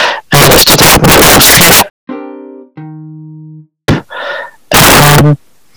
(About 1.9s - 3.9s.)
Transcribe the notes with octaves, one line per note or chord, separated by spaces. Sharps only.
C4 D4 G4 A#4
D#3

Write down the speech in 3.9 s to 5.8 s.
Uh,